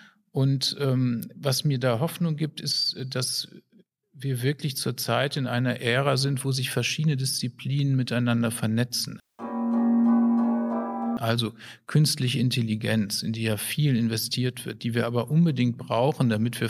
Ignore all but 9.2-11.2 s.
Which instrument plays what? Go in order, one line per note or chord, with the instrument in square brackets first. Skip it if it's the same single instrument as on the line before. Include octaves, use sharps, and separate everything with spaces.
[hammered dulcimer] A#2 G3 C#4 F#4
A#2 G3 C#4 F#4
A#2 G3 C#4 F#4
A#2 G3 C#4 F#4
A#3 E4 G4
A#3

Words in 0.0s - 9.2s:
Und ähm, was mir da Hoffnung gibt, ist, dass wir wirklich zurzeit in einer Ära sind, wo sich verschiedene Disziplinen miteinander vernetzen.